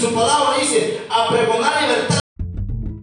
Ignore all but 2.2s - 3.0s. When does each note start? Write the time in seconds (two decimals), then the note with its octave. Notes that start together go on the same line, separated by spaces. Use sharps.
2.39 F2
2.54 D#1 G2
2.69 F1 A#2
2.86 G#2 E4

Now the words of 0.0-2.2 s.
su palabra, dice, a pregonar libertad